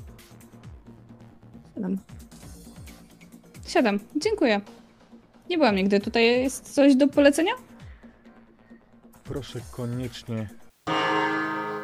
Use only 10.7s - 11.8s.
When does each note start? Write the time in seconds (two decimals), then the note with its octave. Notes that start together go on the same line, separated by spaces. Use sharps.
10.87 G#2 C3 D#3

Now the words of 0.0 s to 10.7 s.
Siadam. Siadam. Dziękuję. Nie byłam nigdy. Tutaj jest coś do polecenia? Proszę koniecznie